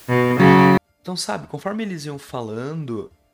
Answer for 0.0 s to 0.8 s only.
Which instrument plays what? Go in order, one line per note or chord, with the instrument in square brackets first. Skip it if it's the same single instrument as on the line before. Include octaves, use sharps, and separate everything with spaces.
[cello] B2
[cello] C#3 [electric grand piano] F#3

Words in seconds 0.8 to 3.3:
então, sabe, conforme eles iam falando,